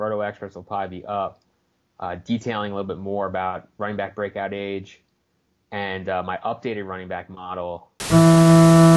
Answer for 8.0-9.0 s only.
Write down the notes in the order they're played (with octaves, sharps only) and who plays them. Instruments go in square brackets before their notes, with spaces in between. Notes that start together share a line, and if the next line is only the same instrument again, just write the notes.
[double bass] E3